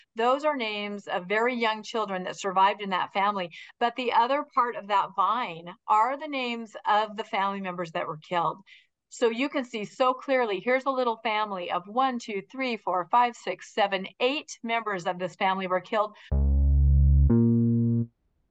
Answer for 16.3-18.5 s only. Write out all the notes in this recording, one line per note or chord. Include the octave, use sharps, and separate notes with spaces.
C#2
A#2